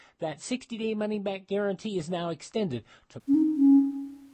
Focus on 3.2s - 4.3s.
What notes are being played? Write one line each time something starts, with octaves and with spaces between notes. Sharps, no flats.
C#4
D#4
C#4